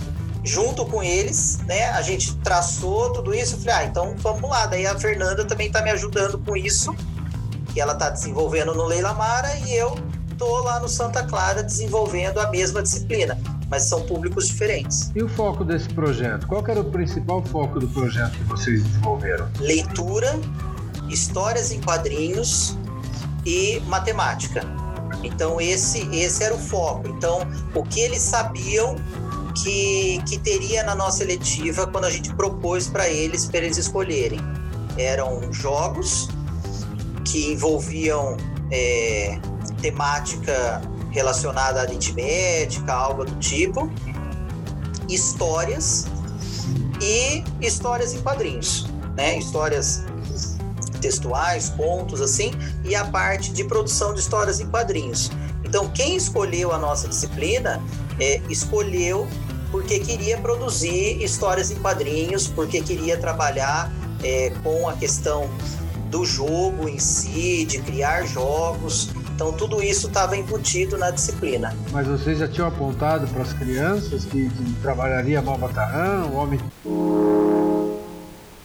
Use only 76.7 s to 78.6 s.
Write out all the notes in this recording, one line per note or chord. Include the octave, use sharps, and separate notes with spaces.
F3 G#3 D#4 G#4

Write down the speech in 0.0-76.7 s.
junto com eles, né, a gente traçou tudo isso. Eu falei, ah, então vamos lá. Daí a Fernanda também está me ajudando com isso, que ela está desenvolvendo no Leila Mara, e eu tô lá no Santa Clara desenvolvendo a mesma disciplina, mas são públicos diferentes. E o foco desse projeto? Qual era o principal foco do projeto que vocês desenvolveram? Leitura, histórias em quadrinhos e matemática. Então esse esse era o foco. Então o que eles sabiam que, que teria na nossa eletiva quando a gente propôs para eles para eles escolherem eram jogos que envolviam é, temática relacionada à aritmética, algo do tipo, histórias e histórias em quadrinhos, né? Histórias textuais, contos assim, e a parte de produção de histórias em quadrinhos. Então, quem escolheu a nossa disciplina é, escolheu porque queria produzir histórias em quadrinhos, porque queria trabalhar é, com a questão do jogo em si, de criar jogos. Então tudo isso estava embutido na disciplina. Mas vocês já tinham apontado para as crianças que, que trabalharia Malbataan, o homem que